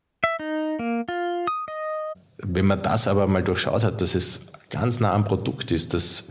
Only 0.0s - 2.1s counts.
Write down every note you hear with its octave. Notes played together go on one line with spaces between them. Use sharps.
E5
D#4
A#3
F4
D#6
D#5